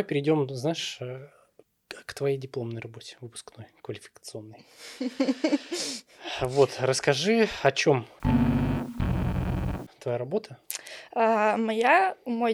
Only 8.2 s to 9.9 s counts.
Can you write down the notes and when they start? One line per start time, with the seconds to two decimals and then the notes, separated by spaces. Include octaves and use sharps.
8.25 G1 C3 A#3 B3
9.00 F1 B1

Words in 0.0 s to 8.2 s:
перейдем, знаешь, э, к твоей дипломной работе, выпускной, квалификационной. Вот, расскажи, о чем